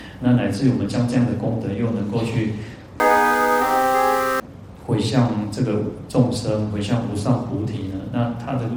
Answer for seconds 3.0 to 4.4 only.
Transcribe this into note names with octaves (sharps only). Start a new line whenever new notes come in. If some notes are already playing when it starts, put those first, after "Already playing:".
Already playing: B3 D#4 G#4
B4
C4 G4
G#4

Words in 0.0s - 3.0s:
那乃至于我们将这样的功德又能够去